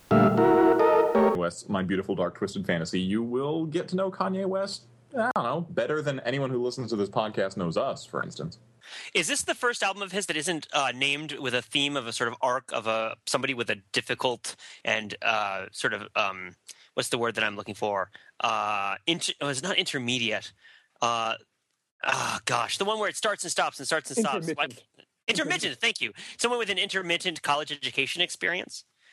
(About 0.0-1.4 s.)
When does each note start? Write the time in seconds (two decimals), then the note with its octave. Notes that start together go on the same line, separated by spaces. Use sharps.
0.11 A#2 D3 G3 A3 E5 F5
0.37 E4 F#4 A#4
0.79 A4 A#4 D#5
1.15 A3 G4 A#4 C#5